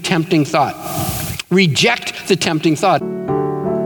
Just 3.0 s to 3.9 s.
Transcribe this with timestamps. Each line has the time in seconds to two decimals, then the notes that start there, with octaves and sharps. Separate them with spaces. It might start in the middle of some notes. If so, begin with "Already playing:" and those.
Already playing: D3 F#3 A3 E4 F#4
3.28 D3 G4
3.64 F#3 A3 E4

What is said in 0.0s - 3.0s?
tempting thought. Reject the tempting thought,